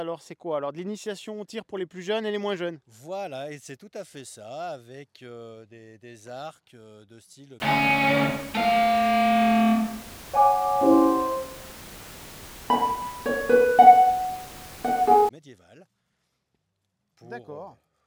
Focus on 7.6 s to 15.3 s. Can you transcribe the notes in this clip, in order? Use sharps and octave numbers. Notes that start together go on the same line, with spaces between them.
D2 C#4
A3 F5
C#5 F#5 G#5 D6
C#4 E4 G4 C5
B5
C#5
B4
F#5
F#5
G#4